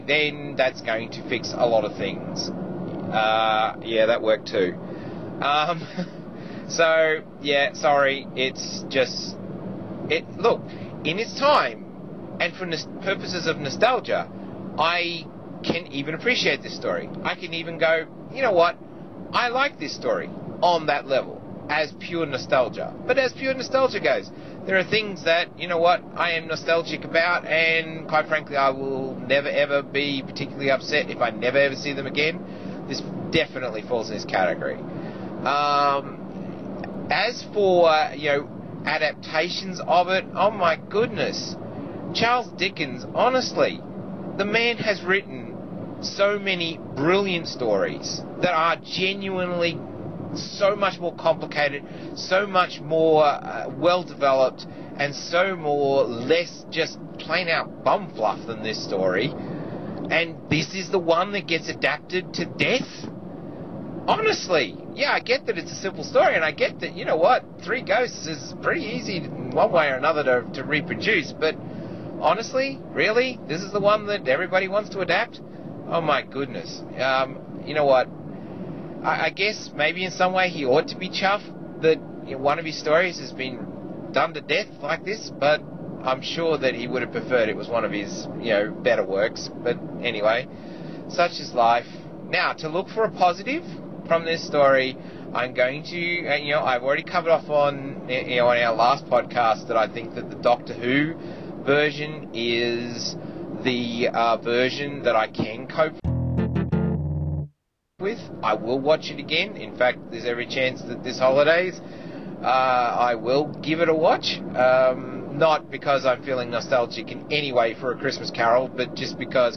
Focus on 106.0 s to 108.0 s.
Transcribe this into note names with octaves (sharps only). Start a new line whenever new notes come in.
E2 B2
F3 A3
E3 G3
E2 D3 F3 A3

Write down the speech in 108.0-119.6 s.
with. I will watch it again. In fact, there's every chance that this holidays uh, I will give it a watch. Um, not because I'm feeling nostalgic in any way for A Christmas Carol, but just because,